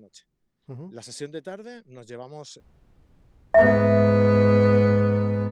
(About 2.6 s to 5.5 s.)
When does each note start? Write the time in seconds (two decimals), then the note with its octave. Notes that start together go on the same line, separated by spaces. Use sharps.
3.54 G#2 B3 E5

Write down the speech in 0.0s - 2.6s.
noche. Ujú. La sesión de tarde nos llevamos